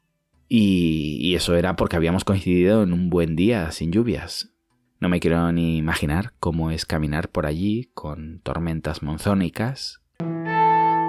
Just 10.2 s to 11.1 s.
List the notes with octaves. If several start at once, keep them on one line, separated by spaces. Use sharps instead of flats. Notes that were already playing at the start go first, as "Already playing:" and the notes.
Already playing: E3
A4